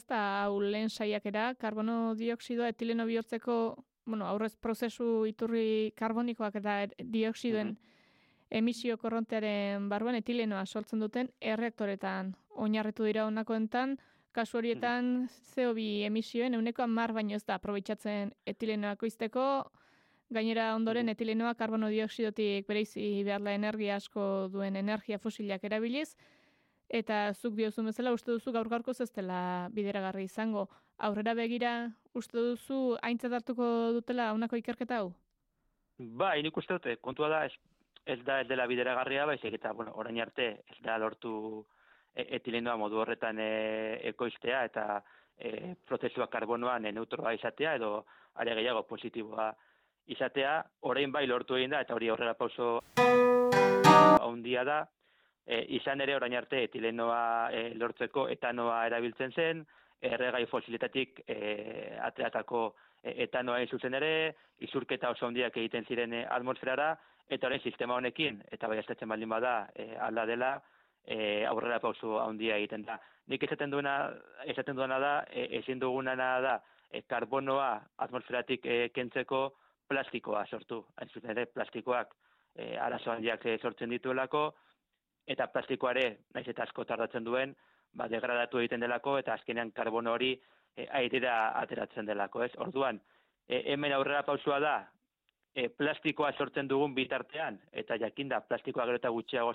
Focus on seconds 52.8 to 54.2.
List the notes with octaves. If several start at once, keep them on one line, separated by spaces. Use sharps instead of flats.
B3
G3 B4
F#3 D4 D#4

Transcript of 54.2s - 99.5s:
handia da, e, izan ere orain arte etilenoa e, lortzeko etanoa erabiltzen zen, erregai fosiletatik e, ateatako e, etanoa zuzen ere, izurketa oso handiak egiten ziren e, atmosferara, eta orain sistema honekin, eta bai estatzen baldin bada e, alda dela, e, aurrera pauso handia egiten da. Nik esaten duena, esaten duena da, e, ezin duguna da, e, karbonoa atmosferatik e, kentzeko plastikoa sortu. Hain zuzen ere, plastikoak e, arazo handiak e, sortzen dituelako, eta plastikoare, naiz eta asko tardatzen duen, ba, degradatu egiten delako, eta azkenean karbono hori e, airera ateratzen delako, ez? Orduan, e, hemen aurrera pausua da, e, plastikoa sortzen dugun bitartean, eta jakinda plastikoa gero eta gutxiago